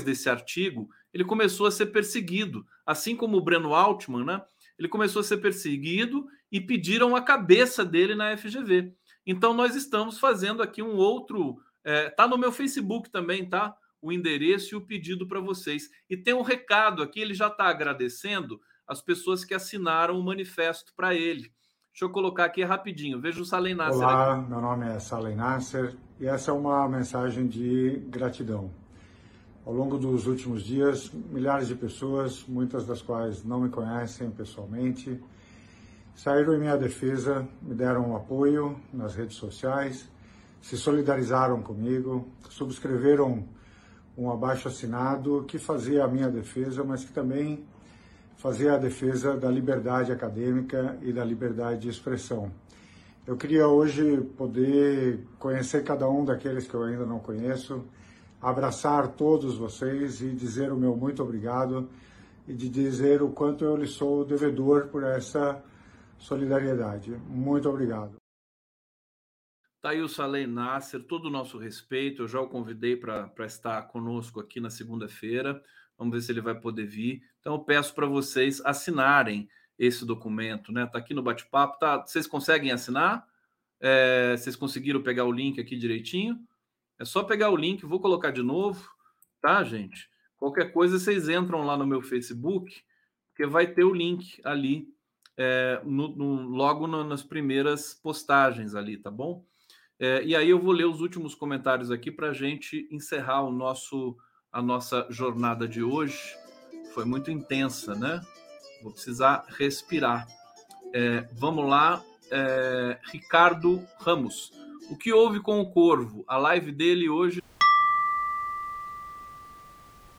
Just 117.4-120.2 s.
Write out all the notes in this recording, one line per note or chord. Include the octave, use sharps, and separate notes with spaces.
D6 B6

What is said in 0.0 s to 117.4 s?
desse artigo, ele começou a ser perseguido, assim como o Breno Altman, né? Ele começou a ser perseguido e pediram a cabeça dele na FGV. Então, nós estamos fazendo aqui um outro. É, tá no meu Facebook também, tá? o endereço e o pedido para vocês. E tem um recado aqui, ele já está agradecendo as pessoas que assinaram o manifesto para ele. Deixa eu colocar aqui rapidinho. Veja o Salem Nasser. Olá, aqui. meu nome é Salem Nasser e essa é uma mensagem de gratidão. Ao longo dos últimos dias, milhares de pessoas, muitas das quais não me conhecem pessoalmente, saíram em minha defesa, me deram apoio nas redes sociais, se solidarizaram comigo, subscreveram um abaixo assinado que fazia a minha defesa, mas que também fazia a defesa da liberdade acadêmica e da liberdade de expressão. Eu queria hoje poder conhecer cada um daqueles que eu ainda não conheço, abraçar todos vocês e dizer o meu muito obrigado e de dizer o quanto eu lhe sou devedor por essa solidariedade. Muito obrigado. Está aí o Salem Nasser, todo o nosso respeito. Eu já o convidei para estar conosco aqui na segunda-feira. Vamos ver se ele vai poder vir. Então, eu peço para vocês assinarem esse documento, né? Está aqui no bate-papo. Tá? Vocês conseguem assinar? É, vocês conseguiram pegar o link aqui direitinho? É só pegar o link, vou colocar de novo, tá, gente? Qualquer coisa, vocês entram lá no meu Facebook, porque vai ter o link ali, é, no, no, logo no, nas primeiras postagens ali, tá bom? É, e aí eu vou ler os últimos comentários aqui para a gente encerrar o nosso, a nossa jornada de hoje. Foi muito intensa, né? Vou precisar respirar. É, vamos lá, é, Ricardo Ramos. O que houve com o Corvo? A live dele hoje